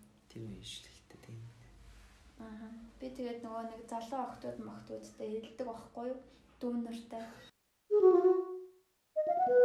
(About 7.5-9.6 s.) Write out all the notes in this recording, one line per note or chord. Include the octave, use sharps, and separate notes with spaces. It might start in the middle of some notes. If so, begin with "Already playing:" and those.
G#4
F#4
F4
F#4
D#5
F5
F#5
B4